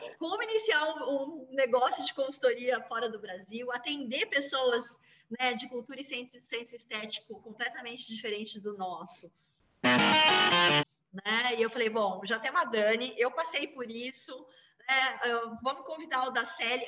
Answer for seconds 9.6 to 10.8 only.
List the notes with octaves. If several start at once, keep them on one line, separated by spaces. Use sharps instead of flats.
B2
G#2 A#4
D#4
F#4 G#4
F4 C5
D3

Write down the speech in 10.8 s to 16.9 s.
Né? E eu falei, bom, já tem uma Dani, eu passei por isso, né? vamos convidar a Aldaceli.